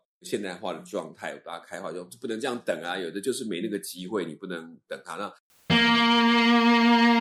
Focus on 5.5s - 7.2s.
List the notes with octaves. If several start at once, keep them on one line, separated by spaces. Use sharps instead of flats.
A#3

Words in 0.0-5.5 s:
现代化的状态。大家开化就不能这样等啊，有的就是没那个机会，你不能等他。那